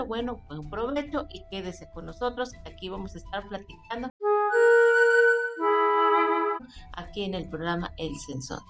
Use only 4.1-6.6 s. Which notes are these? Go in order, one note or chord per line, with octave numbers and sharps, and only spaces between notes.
G#4
A#4 F#6
E4 G#4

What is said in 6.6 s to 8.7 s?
aquí en el programa El Sensonte.